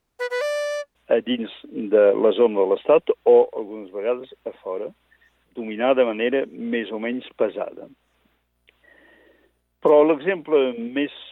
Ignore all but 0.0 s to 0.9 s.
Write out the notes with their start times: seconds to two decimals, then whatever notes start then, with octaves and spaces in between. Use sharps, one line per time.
0.19 B4
0.30 B4
0.41 D5